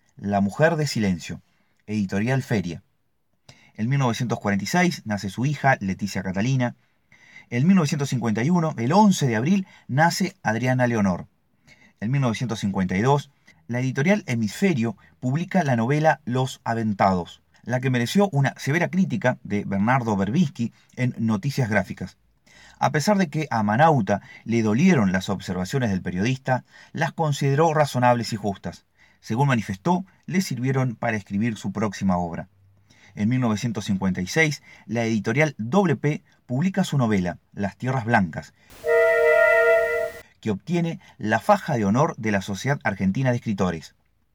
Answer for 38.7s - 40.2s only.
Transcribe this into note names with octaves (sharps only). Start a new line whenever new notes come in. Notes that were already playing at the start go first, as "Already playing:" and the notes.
A#4 D#5 E5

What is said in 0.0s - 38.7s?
La Mujer de Silencio, editorial Feria. En 1946 nace su hija, Leticia Catalina. En 1951, el 11 de abril, nace Adriana Leonor. En 1952, la editorial Hemisferio publica la novela Los Aventados, la que mereció una severa crítica de Bernardo Berbisky en Noticias Gráficas. A pesar de que a Manauta le dolieron las observaciones del periodista, las consideró razonables y justas. Según manifestó, le sirvieron para escribir su próxima obra. En 1956, la editorial WP publica su novela, Las Tierras Blancas,